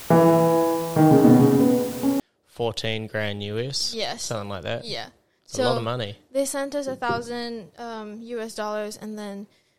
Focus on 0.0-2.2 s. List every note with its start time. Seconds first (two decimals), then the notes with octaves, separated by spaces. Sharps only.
0.10 E3
0.96 D#3
1.11 C#3
1.24 B2
1.39 C#3
1.60 B3
2.03 C#4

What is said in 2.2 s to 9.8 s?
fourteen grand US. Mm-hmm. Yes. something like that. Yeah. It's a lot of money. They sent us a thousand um, U.S. dollars, and then